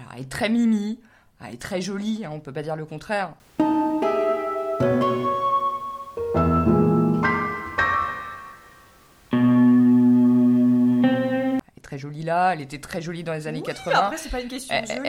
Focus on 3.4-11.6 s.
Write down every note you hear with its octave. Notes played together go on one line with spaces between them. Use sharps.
D#4 A5
G4 G#4 E5
E5
B2 B3 C#5
C#5 C6 C#6
A#4
E2 E5 E6
A#2 E3 F3 G#3 E4
C6 D6 G6 B6
C#6 D6 E6 G6 A#6
B2
C4